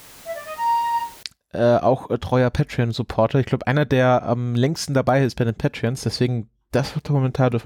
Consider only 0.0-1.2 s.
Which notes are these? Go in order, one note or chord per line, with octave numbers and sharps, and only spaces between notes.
E5
D5
D#5
A#5